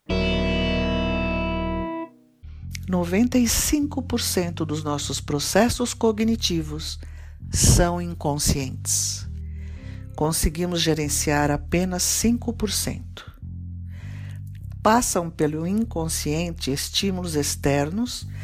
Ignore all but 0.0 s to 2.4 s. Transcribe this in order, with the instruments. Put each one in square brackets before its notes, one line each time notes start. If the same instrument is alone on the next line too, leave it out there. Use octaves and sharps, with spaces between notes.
[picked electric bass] D#1 [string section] B2 D#3 [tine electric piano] F#3 A#4 [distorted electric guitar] E4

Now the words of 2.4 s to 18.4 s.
95% dos nossos processos cognitivos são inconscientes. Conseguimos gerenciar apenas 5%. Passam pelo inconsciente estímulos externos,